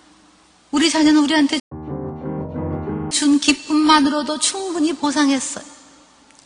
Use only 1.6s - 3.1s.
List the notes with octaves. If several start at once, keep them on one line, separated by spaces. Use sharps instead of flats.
D#2
D3 G3 C4
D#2
D#3 G3 C4
F1
F2 D#3 B3
D#2
D#3 G#3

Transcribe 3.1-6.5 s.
준 기쁨만으로도 충분히 보상했어요.